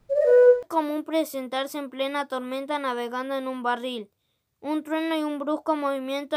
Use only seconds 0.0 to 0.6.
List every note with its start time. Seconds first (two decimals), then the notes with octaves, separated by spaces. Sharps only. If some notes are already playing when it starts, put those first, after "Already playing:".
0.10 C#5
0.15 D5
0.20 D#5
0.26 B4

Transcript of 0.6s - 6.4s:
común presentarse en plena tormenta navegando en un barril. Un trueno y un brusco movimiento